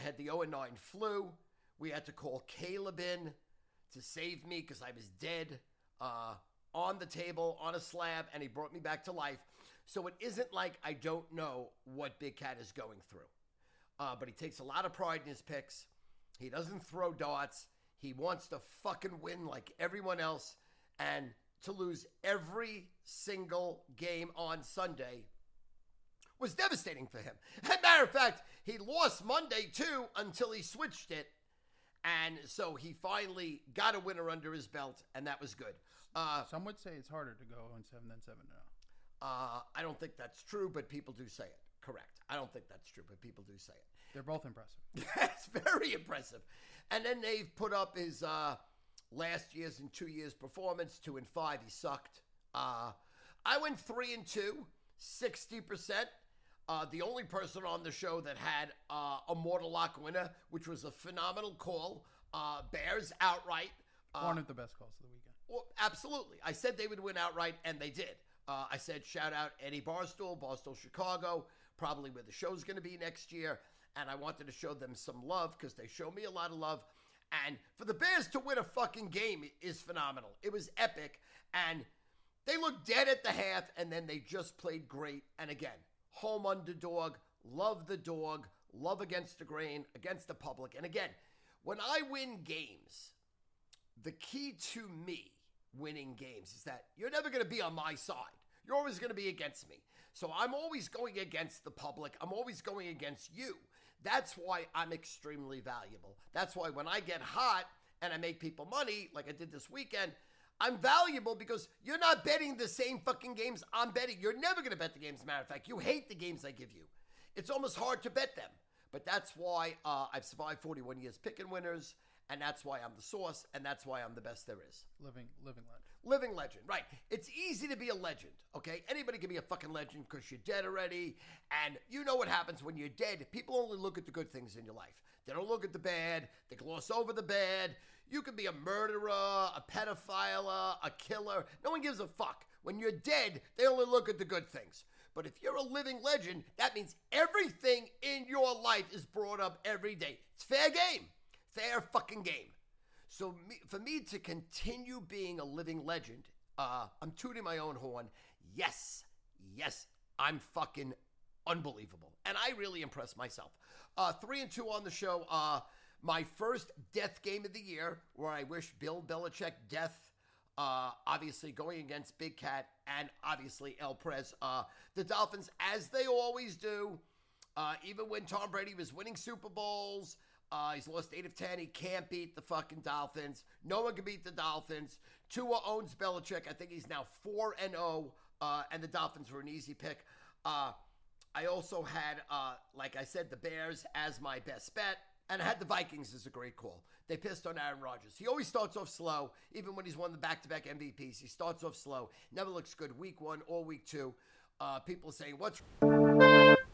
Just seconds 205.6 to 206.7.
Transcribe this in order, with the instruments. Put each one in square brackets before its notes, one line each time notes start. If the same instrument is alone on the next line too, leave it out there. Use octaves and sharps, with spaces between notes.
[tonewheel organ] D3 A3 D4
[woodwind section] C5